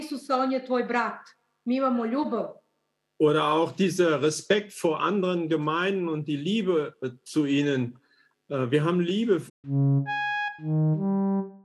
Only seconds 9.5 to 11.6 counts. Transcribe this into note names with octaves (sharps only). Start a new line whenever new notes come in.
C#3
G#5
D#3
G3